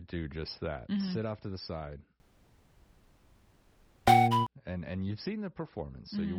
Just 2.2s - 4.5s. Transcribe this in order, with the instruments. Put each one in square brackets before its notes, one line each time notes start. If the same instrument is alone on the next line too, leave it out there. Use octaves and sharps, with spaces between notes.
[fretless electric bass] A#2 [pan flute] F#5 [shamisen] G5
[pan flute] B5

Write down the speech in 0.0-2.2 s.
do just that. Mhm. Sit off to the side.